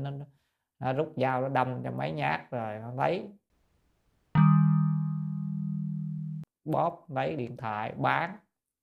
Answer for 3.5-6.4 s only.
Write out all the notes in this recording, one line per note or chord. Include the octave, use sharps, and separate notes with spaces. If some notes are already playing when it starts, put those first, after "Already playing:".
D#3 G3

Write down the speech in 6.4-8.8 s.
bóp lấy điện thoại bán